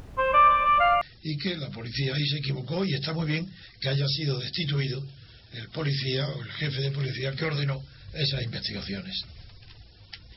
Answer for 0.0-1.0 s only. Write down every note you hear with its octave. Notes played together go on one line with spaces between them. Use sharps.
C5
D5
D5
D5
F5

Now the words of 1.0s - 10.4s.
y que la policía ahí se equivocó y está muy bien que haya sido destituido el policía o el jefe de policía que ordenó esas investigaciones.